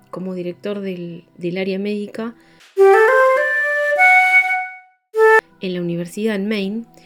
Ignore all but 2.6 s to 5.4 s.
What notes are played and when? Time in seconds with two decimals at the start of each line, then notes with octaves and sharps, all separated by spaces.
2.78 G4
2.94 A4
3.08 C5
3.37 D5
3.97 F#5
5.15 A4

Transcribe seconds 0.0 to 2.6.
como director del, del área médica